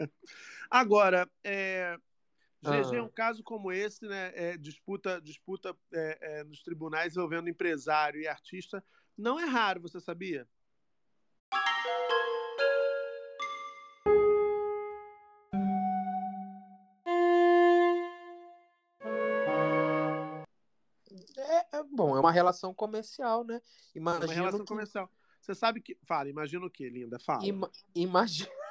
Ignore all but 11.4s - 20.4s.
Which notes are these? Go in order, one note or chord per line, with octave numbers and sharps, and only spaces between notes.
G5 C#6 D6 E6 G#6 F7
A#5 E6 A#6 C7 G7
B4 F5
A#4 A5 C6 C#6 G#6
A#4 C#5 F6 G#6 D#7 F7
D6 C7
G#4
G3 F#5
F4
A3 B4 C#5
D#3